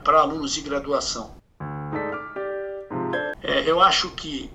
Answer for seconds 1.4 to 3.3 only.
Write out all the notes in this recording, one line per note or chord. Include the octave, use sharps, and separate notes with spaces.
D2
G#2 D#4 A4 D5 B6
D6 F6
G4 D5
G#2 C3 F3
D4 A4 C5 G6 G#6 G7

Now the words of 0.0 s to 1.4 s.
para alunos de graduação.